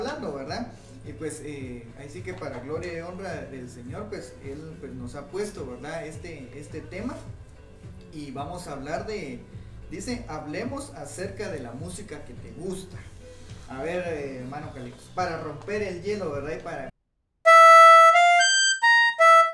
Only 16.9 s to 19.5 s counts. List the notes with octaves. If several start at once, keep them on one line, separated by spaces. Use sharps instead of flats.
E5
F5
G6
A#5
E5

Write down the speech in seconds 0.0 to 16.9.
hablando, ¿verdad? Y pues eh, ahí sí que para gloria y honra del Señor, pues Él pues, nos ha puesto, ¿verdad? Este, este tema y vamos a hablar de, dice, hablemos acerca de la música que te gusta. A ver, eh, hermano Calixto, para romper el hielo, ¿verdad? Y para,